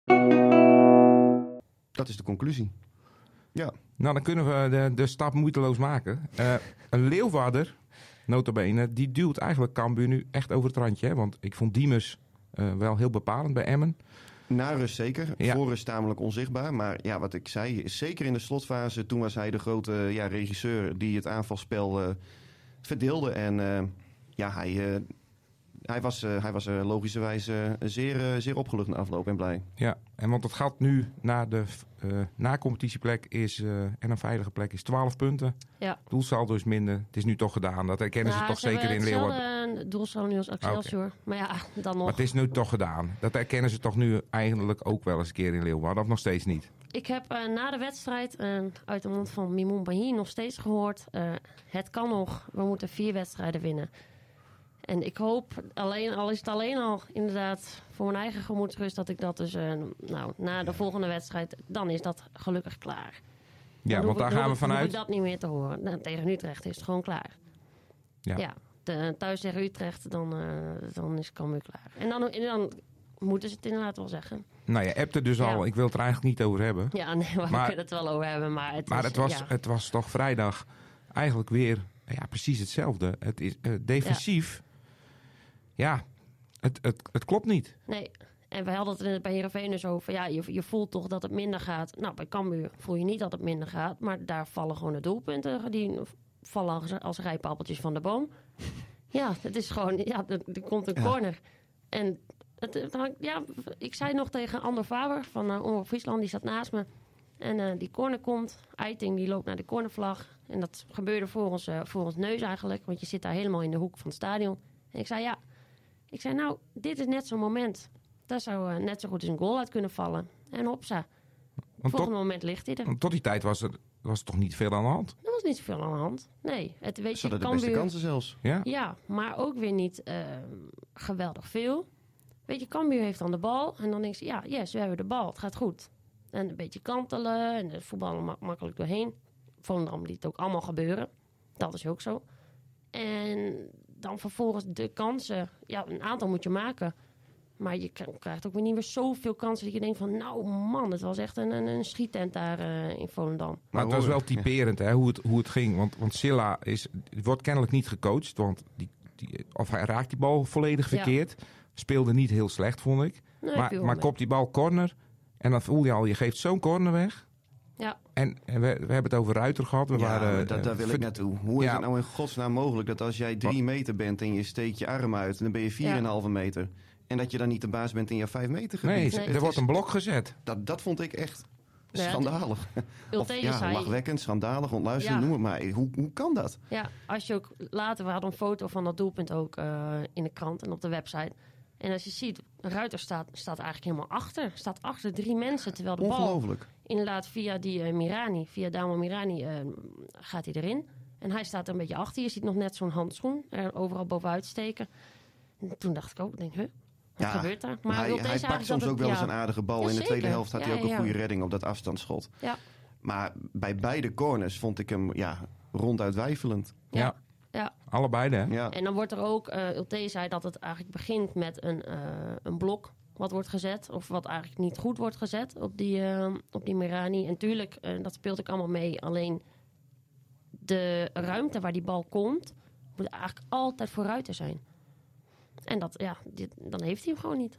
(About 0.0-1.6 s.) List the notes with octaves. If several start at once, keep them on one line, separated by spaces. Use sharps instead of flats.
B2 F#4
D#4
E4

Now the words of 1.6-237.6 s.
dat is de conclusie. Ja, Nou, dan kunnen we de, de stap moeiteloos maken. Eh, een Leeuwarder, notabene, die duwt eigenlijk Cambuur nu echt over het randje. Hè? Want ik vond Diemers eh, wel heel bepalend bij Emmen. Na rust zeker. Ja. Voor rust tamelijk onzichtbaar. Maar ja, wat ik zei, zeker in de slotfase, toen was hij de grote ja, regisseur die het aanvalspel eh, verdeelde. En ja, hij, hij was, eh, hij was er logischerwijs eh, zeer, eh, zeer opgelucht na afloop en blij. Ja, en want het gat nu naar de eh na-competitieplek is, eh, en een veilige plek is 12 punten. Ja. Doelsaldo is minder. Het is nu toch gedaan. Dat herkennen ze toch ze zeker in Leeuwarden. doelsaldo nu als Excelsior. Maar ja, dan nog. Maar het is nu toch gedaan. Dat herkennen ze toch nu eigenlijk ook wel eens een keer in Leeuwarden. Of nog steeds niet. Ik heb eh, na de wedstrijd eh, uit de mond van Mimoun Bahi nog steeds gehoord... eh, het kan nog, we moeten vier wedstrijden winnen. En ik hoop, alleen, al is het alleen al inderdaad voor mijn eigen gemoedsrust... dat ik dat dus eh, nou, na de volgende wedstrijd, dan is dat gelukkig klaar. Ja, want daar gaan we dan hoef vanuit. ik dat niet meer te horen. Nou, tegen Utrecht is het gewoon klaar. Ja. Ja, de, thuis tegen Utrecht, dan, eh, dan is Cambuur klaar. En dan, en dan moeten ze het inderdaad wel zeggen. Nou ja, appte dus Ja. al. Ik wil het er eigenlijk niet over hebben. Ja, nee, maar, Maar- we kunnen het wel over hebben. Maar het, Maar is, het was, ja. het was toch vrijdag eigenlijk weer ja, precies hetzelfde. Het is eh, defensief. Ja, het, het, het klopt niet. Nee. En wij hadden het bij Heerenveen dus over. Ja, je, je voelt toch dat het minder gaat. Nou, bij Cambuur voel je niet dat het minder gaat. Maar daar vallen gewoon de doelpunten. Die vallen als, als rijpappeltjes van de boom. Ja, het is gewoon... Ja, er, er komt een corner. En het, het hangt- ja, ik zei nog tegen Ander Faber van uh, Omroep Friesland. Die zat naast me. En eh, die corner komt. Eiting die loopt naar de cornervlag. En dat gebeurde voor ons, eh, voor ons neus eigenlijk. Want je zit daar helemaal in de hoek van het stadion. En ik zei ja... Ik zei, nou, dit is net zo'n moment. Daar zou eh, net zo goed eens een goal uit kunnen vallen. En hopsa, Want volgende tot, moment ligt hij er. want tot die tijd was er, was er toch niet veel aan de hand. Er was niet zoveel aan de hand. Nee, het weet Ze je, de beste kansen zelfs. Ja? Ja, maar ook weer niet eh, geweldig veel. Weet je, Cambuur heeft dan de bal. En dan denk je, ja, yes, we hebben de bal. Het gaat goed. En een beetje kantelen. En de voetballen mak- makkelijk doorheen. Volendam liet het ook allemaal gebeuren. Dat is ook zo. En dan vervolgens de kansen. Ja, een aantal moet je maken. Maar je krijgt ook weer niet meer zoveel kansen dat je denkt van... Nou man, het was echt een, een, een schiettent daar eh, in Volendam. Maar het was wel typerend hè, hoe, het, hoe het ging. Want, want Silla is, wordt kennelijk niet gecoacht. Want die, die, of hij raakt die bal volledig Ja. verkeerd. Speelde niet heel slecht, vond ik. Nee, maar maar kopt die bal corner. En dan voel je al, je geeft zo'n corner weg. Ja, En, en we, we hebben het over Ruiter gehad. We Ja, waren, maar dat, eh, daar wil ik naartoe. Hoe is Ja. het nou in godsnaam mogelijk dat als jij drie meter bent en je steekt je arm uit, dan ben je 4,5 meter. En dat je dan niet de baas bent in je 5 meter gebied. Nee, Nee. er wordt een blok gezet. Dat, dat vond ik echt Ja, schandalig. Of, ja, zei- lachwekkend, schandalig, ontluisterend, Ja. noem het maar. Hoe, hoe kan dat? Ja, als je ook later, we hadden een foto van dat doelpunt ook eh, in de krant en op de website. En als je ziet, Ruiter staat, staat eigenlijk helemaal achter. Staat achter drie mensen, terwijl de bal Ongelooflijk. inderdaad via die eh, Mirani, via Damo Mirani, eh, gaat hij erin. En hij staat er een beetje achter. Je ziet nog net zo'n handschoen er overal bovenuit steken. En toen dacht ik ook, denk, huh, wat gebeurt daar? hij, Ulte hij pakt soms dat ook het- wel eens ja. een aardige bal. Ja, in de tweede helft had hij Ja, ook een ja. goede redding op dat afstandsschot. Ja, Maar bij beide corners vond ik hem ja, ronduit weifelend. Ja, ja, allebei hè. Ja. En dan wordt er ook, eh Ulte zei dat het eigenlijk begint met een, eh, een blok wat wordt gezet. Of wat eigenlijk niet goed wordt gezet op die, eh, op die Mirani. En tuurlijk, eh, dat speelt ook allemaal mee. Alleen de ruimte waar die bal komt, moet eigenlijk altijd vooruit te zijn. En dat, ja, dit, dan heeft hij hem gewoon niet.